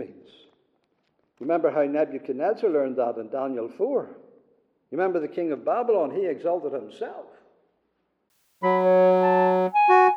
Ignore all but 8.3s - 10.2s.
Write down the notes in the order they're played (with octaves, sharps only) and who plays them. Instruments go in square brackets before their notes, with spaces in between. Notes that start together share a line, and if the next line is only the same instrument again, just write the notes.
[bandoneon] F#3 [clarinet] B5
[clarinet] C#5
A5
G#5
[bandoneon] F#4